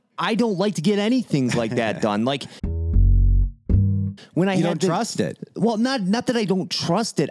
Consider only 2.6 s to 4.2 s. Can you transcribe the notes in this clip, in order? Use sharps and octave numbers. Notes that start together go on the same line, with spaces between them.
E2
F#1
G2 D#3